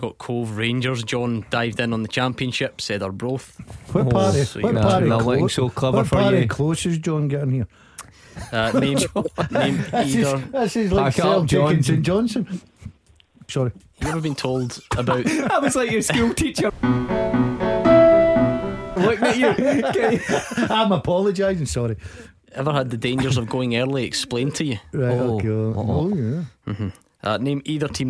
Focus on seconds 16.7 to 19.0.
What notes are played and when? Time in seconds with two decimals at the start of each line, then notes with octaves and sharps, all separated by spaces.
16.83 B2
17.09 F#3 A3
17.34 B2
17.60 F#3 A3
17.85 B2 E4 E5
18.11 G3
18.36 B2
18.62 G3